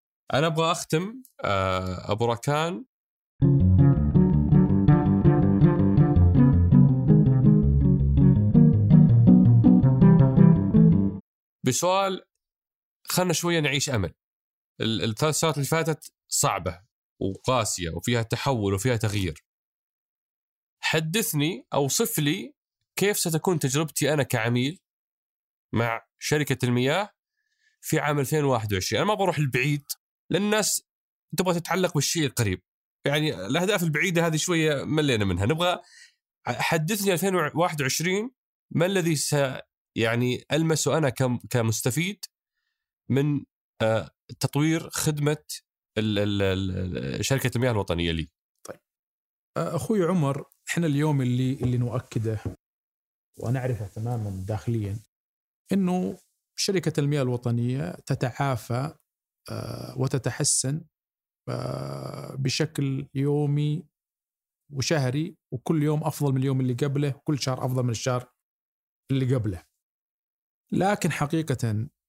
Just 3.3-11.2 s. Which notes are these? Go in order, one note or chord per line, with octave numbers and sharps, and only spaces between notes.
C#3 F3
F#2
C#3 F3
D2
D3 F#3
D2
D3 F#3
G2
D3 F3
G2
D3 F3
G2
D3 F3
G2
D3 F3
F2
C#3 F#3 B3
F2
C#3 F#3 B3
C3
D#3 G#3
C3
D#3 G#3
C#2
C#3 F#3
C#2
C#3 F#3
G#2
D#3 F#3 A#3
G#2
D#3 F#3 A#3
A#2
F#3 B3 D4
A#2
F#3 B3 D4
C3
E3 G3
C3
E3 G3
G2
E3 A3
G2